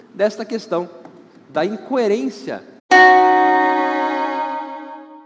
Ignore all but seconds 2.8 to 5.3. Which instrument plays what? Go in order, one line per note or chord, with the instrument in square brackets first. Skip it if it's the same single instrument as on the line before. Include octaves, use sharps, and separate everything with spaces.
[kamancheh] C#4 D#4 [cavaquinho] F#4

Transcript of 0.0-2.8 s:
desta questão da incoerência